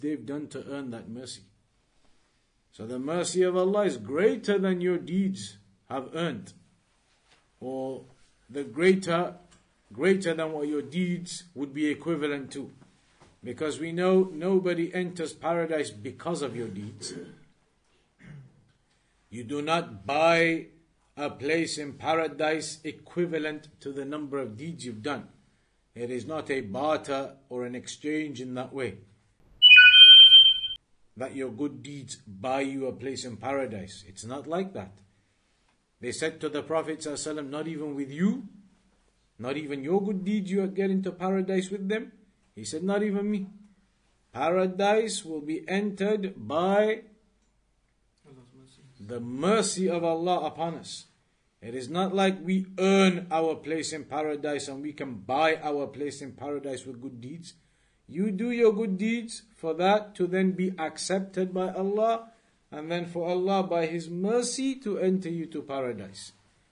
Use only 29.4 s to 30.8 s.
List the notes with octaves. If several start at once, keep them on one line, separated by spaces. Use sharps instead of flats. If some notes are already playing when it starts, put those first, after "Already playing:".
F#7
D#7
F#6
D#7
G7